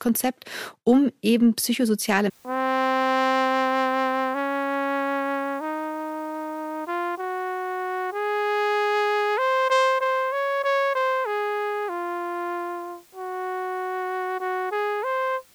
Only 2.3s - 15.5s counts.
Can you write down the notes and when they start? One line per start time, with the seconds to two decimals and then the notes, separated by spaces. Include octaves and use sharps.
2.47 C4
4.35 C#4
5.60 D#4
6.86 F4
7.18 F#4
8.12 G#4
9.38 C5
9.69 C5
10.01 C5
10.32 C#5
10.63 C#5
10.95 C5
11.26 G#4
11.89 F4
13.15 F#4
14.40 F#4
14.71 G#4
15.03 C5